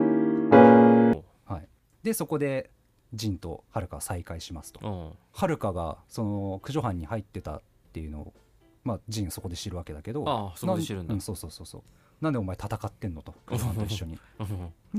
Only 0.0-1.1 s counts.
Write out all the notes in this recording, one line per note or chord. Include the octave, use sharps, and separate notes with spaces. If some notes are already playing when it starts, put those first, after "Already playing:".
Already playing: D#3 A#3 C#4 E4 G4
A#2 A#3 C#4 G#4 B4